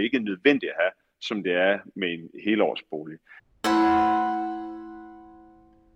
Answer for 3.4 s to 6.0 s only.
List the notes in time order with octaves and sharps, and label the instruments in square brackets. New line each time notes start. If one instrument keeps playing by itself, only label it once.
[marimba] A3 E4 G#6 [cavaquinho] C5 F#5 B5